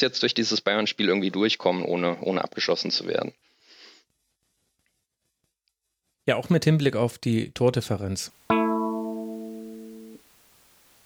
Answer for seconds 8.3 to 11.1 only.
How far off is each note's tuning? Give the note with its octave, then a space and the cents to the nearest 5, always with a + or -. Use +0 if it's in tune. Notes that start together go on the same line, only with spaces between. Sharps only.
A3 +20 E4 +0